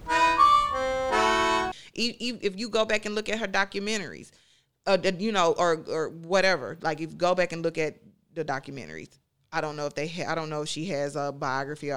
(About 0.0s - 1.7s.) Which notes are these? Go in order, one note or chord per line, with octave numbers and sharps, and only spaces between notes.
D#4 E4 B4
D5 C#6 D6
C4
A3 E4 F#4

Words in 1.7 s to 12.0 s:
If you go back and look at her documentaries, uh, you know, or or whatever. Like if you go back and look at the documentaries, I don't know if they, ha- I don't know if she has a biography or